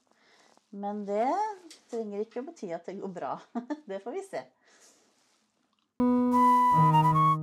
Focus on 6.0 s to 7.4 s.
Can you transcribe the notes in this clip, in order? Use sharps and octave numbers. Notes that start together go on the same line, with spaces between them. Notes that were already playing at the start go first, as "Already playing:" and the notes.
Already playing: B3
B5
D#3
A#5
B5
C#6